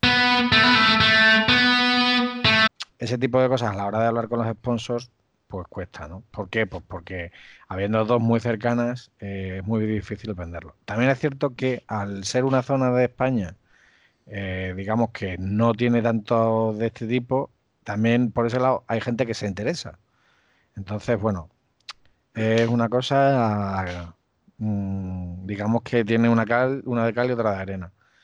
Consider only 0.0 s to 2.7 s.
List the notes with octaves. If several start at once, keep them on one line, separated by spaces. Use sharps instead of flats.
B3
A3
B3
A3
A3
B3
A3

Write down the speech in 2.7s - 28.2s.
ese tipo de cosas a la hora de hablar con los sponsors, pues cuesta, ¿no? ¿Por qué? Pues porque habiendo dos muy cercanas eh, es muy difícil venderlo. También es cierto que al ser una zona de España, eh, digamos que no tiene tanto de este tipo, también por ese lado hay gente que se interesa. Entonces, bueno, es una cosa, mm, digamos que tiene una cal, una de cal y otra de arena.